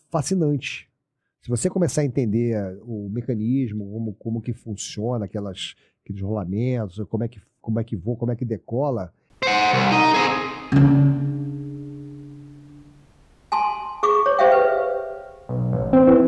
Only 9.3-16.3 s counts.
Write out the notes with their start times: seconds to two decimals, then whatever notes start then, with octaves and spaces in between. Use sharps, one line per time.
9.43 C5 F#5
9.73 C2
9.92 D#4
10.14 C4 G#4
10.72 C#3 D4
13.52 G#5 A5 C6
14.03 G#4 C#6 D6
14.26 C#5
14.39 G4 C5 C#5 E5 F5 G5
14.52 B4
15.49 B1
15.73 A1
15.93 C4
16.07 E3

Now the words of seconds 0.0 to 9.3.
fascinante. Se você começar a entender o mecanismo, como, como que funciona aquelas, aqueles rolamentos, como é, que, como é que voa, como é que decola,